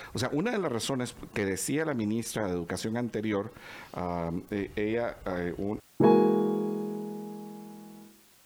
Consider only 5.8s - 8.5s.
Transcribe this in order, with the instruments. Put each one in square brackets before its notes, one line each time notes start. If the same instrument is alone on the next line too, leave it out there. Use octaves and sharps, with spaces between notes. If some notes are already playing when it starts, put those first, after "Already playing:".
[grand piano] E3 G#3 A#3 F#4 G#5